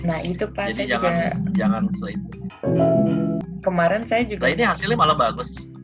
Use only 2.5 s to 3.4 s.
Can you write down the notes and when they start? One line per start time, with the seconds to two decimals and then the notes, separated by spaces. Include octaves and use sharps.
2.63 E2 B2 A3 C#4 C#5
2.79 E5
2.94 C#2 C#3 E3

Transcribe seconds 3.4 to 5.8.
Kemarin saya juga. Nah ini hasilnya malah bagus.